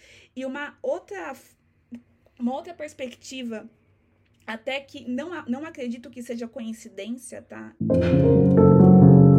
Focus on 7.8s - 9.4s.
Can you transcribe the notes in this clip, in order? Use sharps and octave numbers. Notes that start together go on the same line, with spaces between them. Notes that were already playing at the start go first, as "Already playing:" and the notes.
Already playing: A1
F2 C5
C#3
A#4
F#3
F#1 A4
F#3
C#3